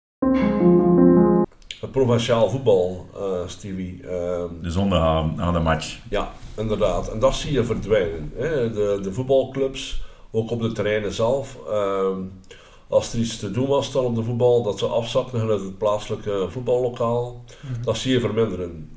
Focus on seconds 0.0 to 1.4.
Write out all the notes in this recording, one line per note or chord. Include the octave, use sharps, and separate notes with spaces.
C4
G#3
F3
F3
C4
G#3